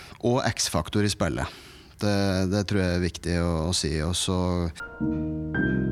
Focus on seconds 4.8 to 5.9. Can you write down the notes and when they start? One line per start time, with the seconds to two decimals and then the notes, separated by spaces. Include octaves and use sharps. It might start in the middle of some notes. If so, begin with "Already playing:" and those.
Already playing: F6
5.00 D#2 D#3 A#3 D#4
5.54 C2 C3 F3 D#4 G6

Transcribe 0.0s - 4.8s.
og X-faktor i spillet. Det, det, tror jeg er viktig å, å si. Og så